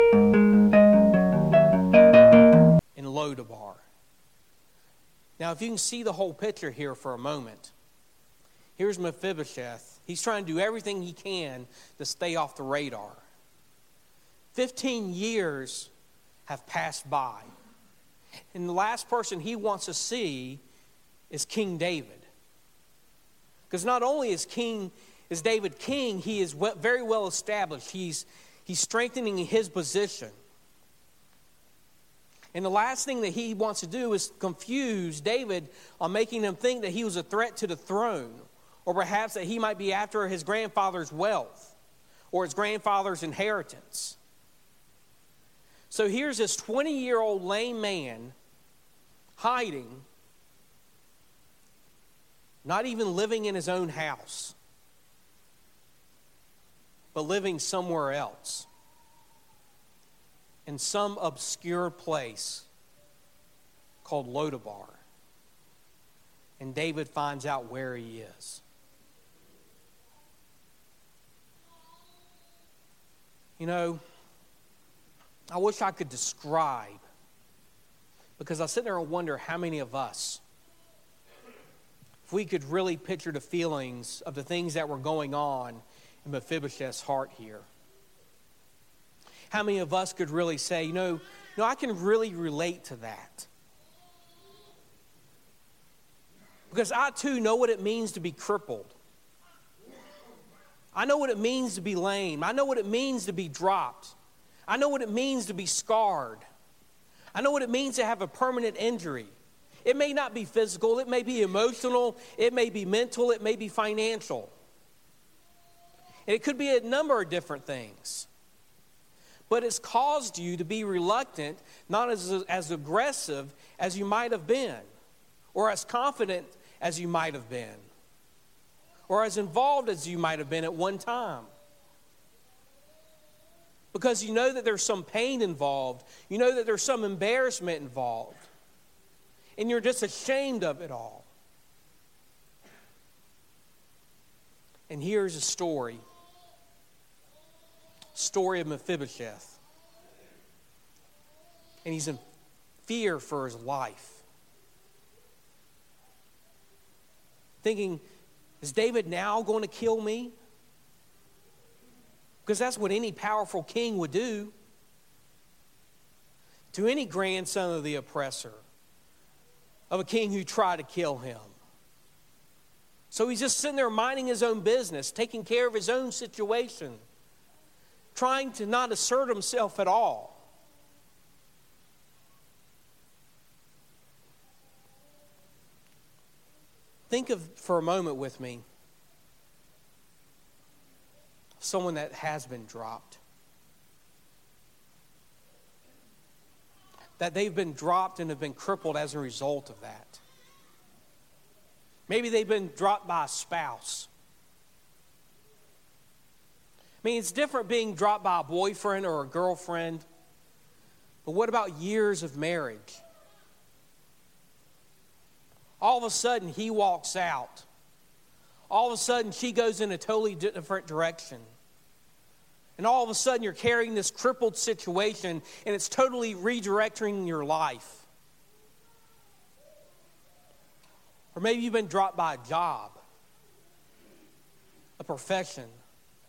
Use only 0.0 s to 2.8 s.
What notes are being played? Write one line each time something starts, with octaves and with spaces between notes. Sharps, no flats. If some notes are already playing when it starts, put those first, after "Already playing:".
Already playing: A#4
G#2
G#3
G#2
G#3 D#5
F#2
F#3
D#2
F#3 E5
F#2
A#3 D#5
A#2 D#5
A#3
E2